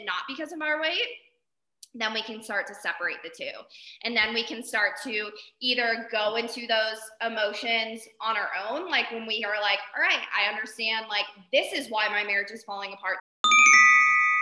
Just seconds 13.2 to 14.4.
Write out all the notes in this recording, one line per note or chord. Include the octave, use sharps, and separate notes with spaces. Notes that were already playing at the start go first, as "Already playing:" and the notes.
D#6
D7
D#7
C#7
B6